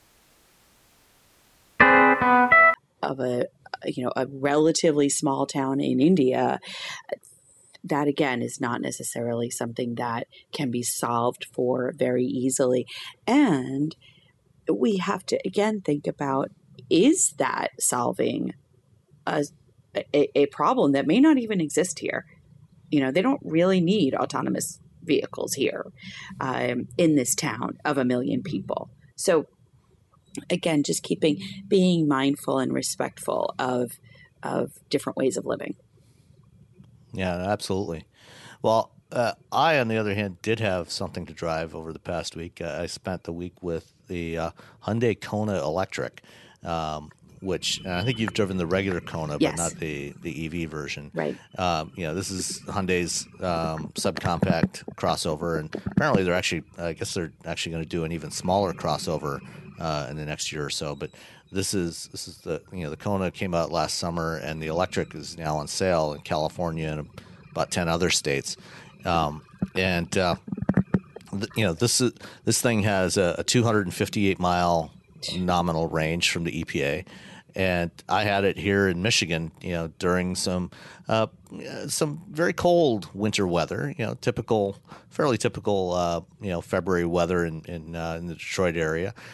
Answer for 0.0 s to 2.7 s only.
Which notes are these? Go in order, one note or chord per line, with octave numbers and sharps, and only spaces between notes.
C4 G#4 B4 C5 D5
B3
E5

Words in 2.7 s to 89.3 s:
of a you know a relatively small town in India that again is not necessarily something that can be solved for very easily. And we have to again think about is that solving a, a, a problem that may not even exist here? You know they don't really need autonomous vehicles here um, in this town of a million people. So again, just keeping being mindful and respectful of of different ways of living. Yeah, absolutely. Well, uh, I, on the other hand, did have something to drive over the past week. Uh, I spent the week with the uh, Hyundai Kona Electric, um, which I think you've driven the regular Kona, yes. but not the, the EV version. Right. Um, you know, this is Hyundai's um, subcompact crossover, and apparently they're actually, I guess they're actually going to do an even smaller crossover uh, in the next year or so. But this is this is the you know the Kona came out last summer, and the electric is now on sale in California and about ten other states. Um, and uh, you know this is this thing has a, a 258 mile nominal range from the EPA and I had it here in Michigan, you know, during some uh, some very cold winter weather, you know, typical, fairly typical, uh, you know, February weather in in, uh, in the Detroit area.